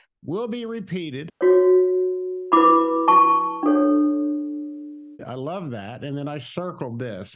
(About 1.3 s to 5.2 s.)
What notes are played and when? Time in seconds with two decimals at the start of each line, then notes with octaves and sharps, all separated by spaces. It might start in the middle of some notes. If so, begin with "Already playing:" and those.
1.41 F#4 C#5
2.52 E4 B4 B5 D6
3.08 A5 C#6
3.63 D4 A4 C#5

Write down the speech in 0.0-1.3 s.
will be repeated.